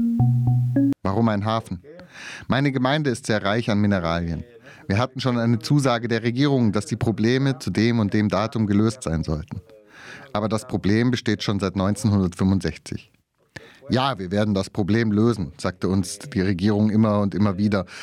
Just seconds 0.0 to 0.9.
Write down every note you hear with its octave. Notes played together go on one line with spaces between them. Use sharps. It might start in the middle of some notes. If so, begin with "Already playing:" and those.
Already playing: A#3
B2
B2
C#4